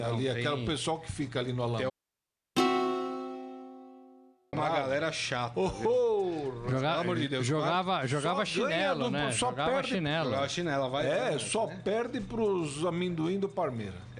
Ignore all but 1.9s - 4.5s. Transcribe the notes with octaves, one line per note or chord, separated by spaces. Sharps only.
C4 F#4 E5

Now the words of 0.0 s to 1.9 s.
não, ali, tem- aquele pessoal que fica ali no alambrado.